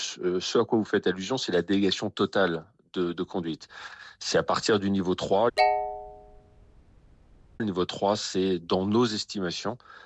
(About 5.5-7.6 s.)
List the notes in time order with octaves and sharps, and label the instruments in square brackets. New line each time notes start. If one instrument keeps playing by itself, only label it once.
[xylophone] G#4 D#5 F#5 A5